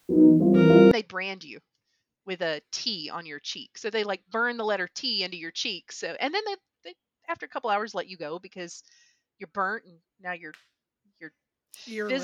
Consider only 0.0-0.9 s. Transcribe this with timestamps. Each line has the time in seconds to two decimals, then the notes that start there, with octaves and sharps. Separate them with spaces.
0.09 F#3 B3 D#4
0.24 E3
0.39 G3 C4 F4
0.54 E3 A#4
0.69 G3 C4 F4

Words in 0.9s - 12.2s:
they brand you with a T on your cheek. So they like burn the letter T into your cheek. So and then they, they after a couple hours let you go because you're burnt and now you're Earless.